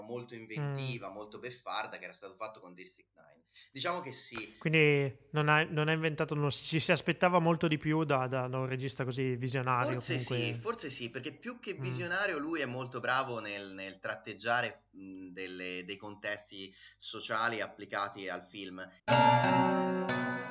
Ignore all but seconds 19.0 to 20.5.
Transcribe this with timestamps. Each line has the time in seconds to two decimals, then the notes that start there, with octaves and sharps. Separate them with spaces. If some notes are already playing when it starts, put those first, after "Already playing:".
19.08 B2 A#3 D4 A#5
19.44 F#3 C4 A#5
20.09 B3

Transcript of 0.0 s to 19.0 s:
molto inventiva, mm. molto beffarda, che era stato fatto con District 9. Diciamo che sì. Quindi non ha, non ha inventato, non, ci si aspettava molto di più da, da, da un regista così visionario. Forse comunque... sì, forse sì, perché più che mm. visionario mm. lui è molto bravo nel nel, tratteggiare delle, dei contesti sociali applicati al film